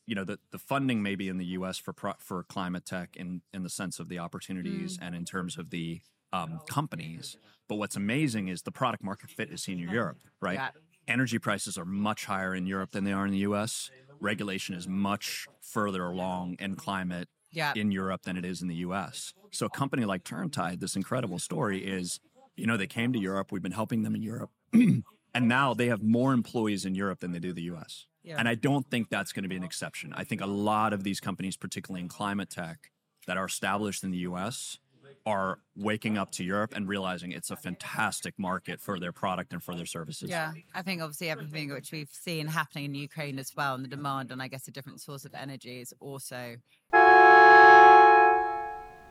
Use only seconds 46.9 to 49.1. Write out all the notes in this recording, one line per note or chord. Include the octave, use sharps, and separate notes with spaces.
F4 F#4 A4 G#5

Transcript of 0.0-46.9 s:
You know, the, the funding may be in the U.S. for pro, for climate tech in in the sense of the opportunities and in terms of the um, companies. But what's amazing is the product market fit is seen in Europe, right? Yeah. energy prices are much higher in Europe than they are in the US. Regulation is much further along in climate Yeah. in Europe than it is in the US. So a company like Turntide, this incredible story is, you know, they came to Europe, we've been helping them in Europe. And now they have more employees in Europe than they do the US. Yeah. And I don't think that's going to be an exception. I think a lot of these companies, particularly in climate tech, that are established in the US are waking up to Europe and realizing it's a fantastic market for their product and for their services. Yeah, I think obviously everything which we've seen happening in Ukraine as well, and the demand on, I guess, a different source of energy is also